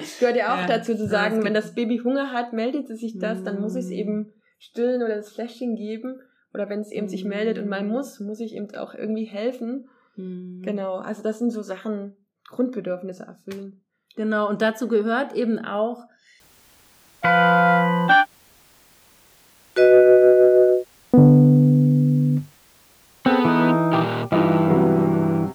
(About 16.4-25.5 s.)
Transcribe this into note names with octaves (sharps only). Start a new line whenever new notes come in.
F3 B4 F5
D4 D5 G5
F#4 B4 D#5
D3 B3
B3 C4 G#4 A4
E3 D#4
A#2 G4 G5 D6
G2 E3 D#4 F4 D#5
C3 F#3 B3